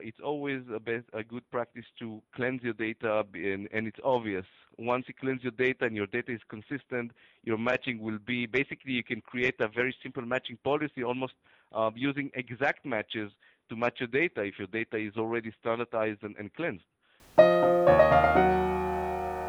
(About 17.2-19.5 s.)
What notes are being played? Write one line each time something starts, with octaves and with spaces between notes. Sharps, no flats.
F3 D#5
F3
D#2 C#5
D#5
D#2 F5
F5
F#3 F#5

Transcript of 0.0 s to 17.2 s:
It's always a, best, a good practice to cleanse your data, and, and, it's obvious. Once you cleanse your data and your data is consistent, your matching will be basically you can create a very simple matching policy, almost uh, using exact matches to match your data if your data is already standardized and, and cleansed.